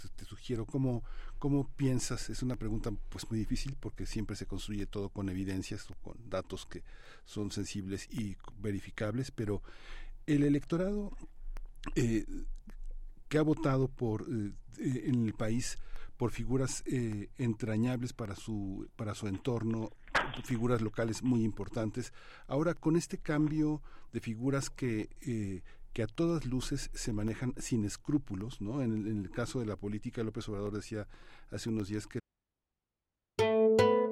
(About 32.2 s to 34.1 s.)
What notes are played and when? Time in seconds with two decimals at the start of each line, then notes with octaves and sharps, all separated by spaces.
33.39 A3
33.79 B3